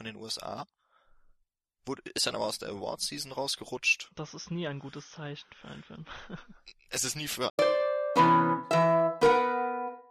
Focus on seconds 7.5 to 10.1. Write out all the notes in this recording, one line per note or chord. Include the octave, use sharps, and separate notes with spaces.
C5 D5
C3 E3 B3 C#4
E3 E5
B3 A#4 B4 F#5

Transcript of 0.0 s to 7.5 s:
in den USA. Wurde, ist dann aber aus der Awards-Season rausgerutscht. Das ist nie ein gutes Zeichen für einen Film. Es ist nie für